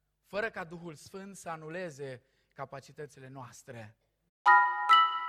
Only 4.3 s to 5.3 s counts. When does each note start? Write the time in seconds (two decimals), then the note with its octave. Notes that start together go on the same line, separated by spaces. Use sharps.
4.46 G#5 B5 D#6 F6 A#6
4.89 E6 B6 F#7